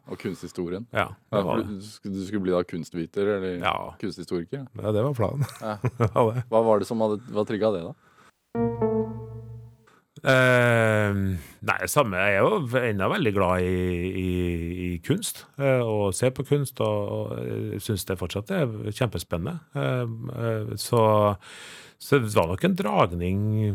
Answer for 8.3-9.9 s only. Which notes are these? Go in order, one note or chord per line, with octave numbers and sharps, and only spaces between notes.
C2 A#2 A#3 A#4
A3 A4